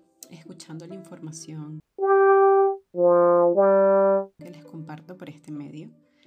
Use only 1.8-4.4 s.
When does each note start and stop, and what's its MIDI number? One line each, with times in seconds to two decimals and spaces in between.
2.01 2.69 67
2.96 3.55 53
3.55 4.18 55